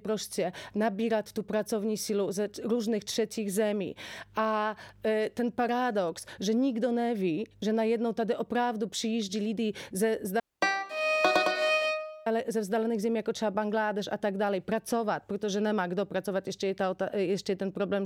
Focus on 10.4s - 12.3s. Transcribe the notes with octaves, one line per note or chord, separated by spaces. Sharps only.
G4
D#5
F#4
F#4
F#4
D#5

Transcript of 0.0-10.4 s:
prostě nabírat tu pracovní silu ze różnych trzecich zemí. A e, ten paradox, że nikdo neví, že najednou tady opravdu přijíždí lidi ze,